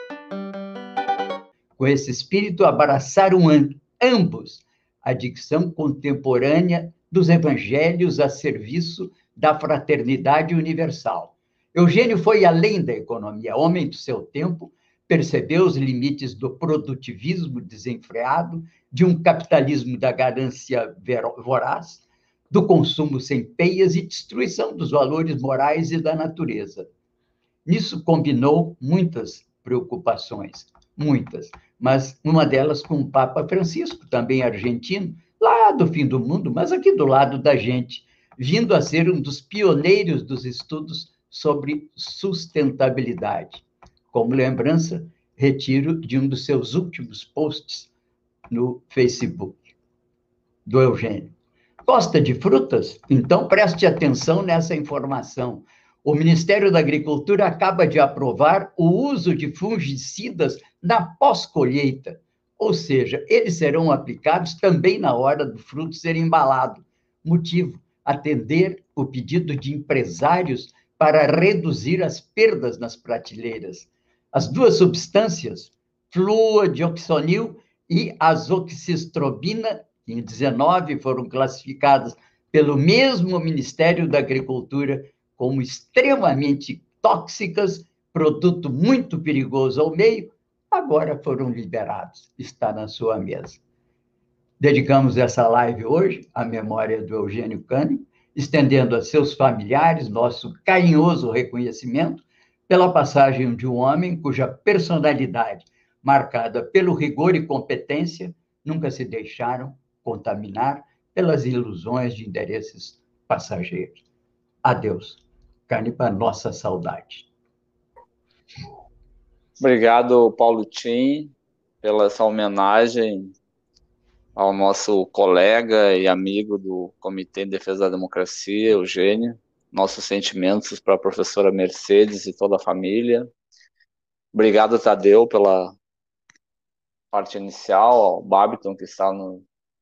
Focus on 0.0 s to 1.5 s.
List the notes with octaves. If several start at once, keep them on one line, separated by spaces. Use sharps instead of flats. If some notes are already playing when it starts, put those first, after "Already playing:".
Already playing: B4
D4
G3
G3
B3
D4 G4 B4
G4 B4
G3 G4 B4
A#4 C#5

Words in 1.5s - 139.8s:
Com esse espírito, abraçaram ambos a dicção contemporânea dos evangelhos a serviço da fraternidade universal. Eugênio foi além da economia, homem do seu tempo, percebeu os limites do produtivismo desenfreado, de um capitalismo da ganância voraz, do consumo sem peias e destruição dos valores morais e da natureza. Nisso combinou muitas preocupações, muitas, mas uma delas com o Papa Francisco, também argentino, lá do fim do mundo, mas aqui do lado da gente, vindo a ser um dos pioneiros dos estudos sobre sustentabilidade. Como lembrança, retiro de um dos seus últimos posts no Facebook, do Eugênio. Gosta de frutas? Então preste atenção nessa informação. O Ministério da Agricultura acaba de aprovar o uso de fungicidas na pós-colheita ou seja, eles serão aplicados também na hora do fruto ser embalado. Motivo: atender o pedido de empresários para reduzir as perdas nas prateleiras. As duas substâncias, fluodioxonil e azoxistrobina, em 19 foram classificadas pelo mesmo Ministério da Agricultura como extremamente tóxicas, produto muito perigoso ao meio, agora foram liberados, está na sua mesa. Dedicamos essa live hoje à memória do Eugênio Cânimo, estendendo a seus familiares nosso carinhoso reconhecimento pela passagem de um homem cuja personalidade, marcada pelo rigor e competência, nunca se deixaram contaminar pelas ilusões de interesses passageiros. Adeus. Carne para nossa saudade. Obrigado, Paulo Tim, pela essa homenagem ao nosso colega e amigo do Comitê de Defesa da Democracia, Eugênio. Nossos sentimentos para a professora Mercedes e toda a família. obrigado, Tadeu, pela parte inicial, ao Babiton, que está no,